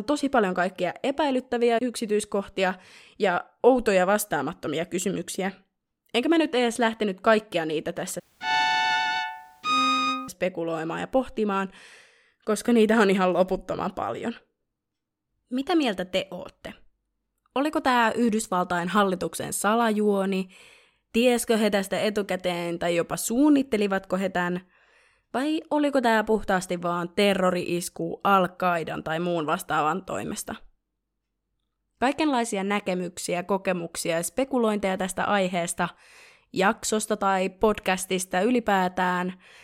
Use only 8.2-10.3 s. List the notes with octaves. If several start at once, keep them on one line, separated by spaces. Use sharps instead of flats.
F#5 A5
C4 D#6